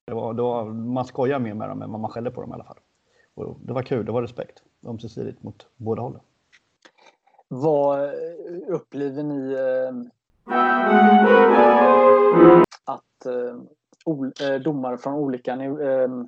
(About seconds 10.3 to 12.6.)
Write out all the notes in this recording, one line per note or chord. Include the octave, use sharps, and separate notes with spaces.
B3 F#4 E5 G5
G#3 A3 F#5
C4 F#4 A#4 B4
A#3 B3 A4 D5 G#5
G#4 C5
E3 F3 B3 C4 D#4 E4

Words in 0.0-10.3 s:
Det var, det var, man skojar mer med dem än vad man skällde på dem i alla fall. Och det var kul, det var respekt ömsesidigt mot båda hållen. Vad eh, upplever ni eh,